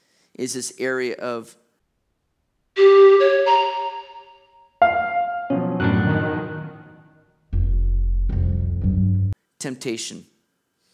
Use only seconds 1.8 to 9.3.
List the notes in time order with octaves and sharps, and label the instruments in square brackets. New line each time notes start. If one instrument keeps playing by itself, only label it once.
[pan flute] G4
C#5
A#5
[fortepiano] F5
[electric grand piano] B2 F3 F#3 [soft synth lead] C#4
[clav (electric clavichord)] F#2 A2 D4 [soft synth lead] F#6
[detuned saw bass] D#3
[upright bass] F1
C2 F2
G2 F#3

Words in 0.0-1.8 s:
is this area of